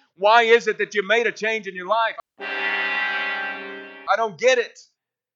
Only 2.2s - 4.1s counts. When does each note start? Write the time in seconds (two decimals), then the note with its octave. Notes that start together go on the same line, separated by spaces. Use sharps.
2.40 G#2 C3 G3 C#4 G4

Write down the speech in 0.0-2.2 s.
Why is it that you made a change in your life?